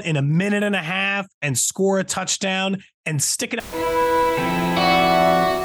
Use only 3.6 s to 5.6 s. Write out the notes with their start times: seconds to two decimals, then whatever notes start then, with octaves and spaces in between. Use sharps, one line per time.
3.73 E4 B4
4.37 F3 C4 A4
4.78 F#4 D5 E5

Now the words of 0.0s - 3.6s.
in a minute and a half and score a touchdown and stick it